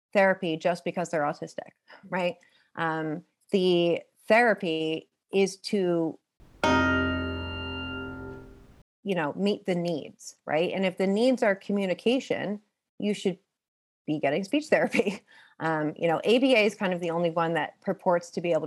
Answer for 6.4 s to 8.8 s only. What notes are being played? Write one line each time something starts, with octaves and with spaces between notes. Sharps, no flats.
F1 C2 F2 D#4 F6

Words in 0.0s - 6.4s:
therapy just because they're autistic, right? Um, the therapy is to,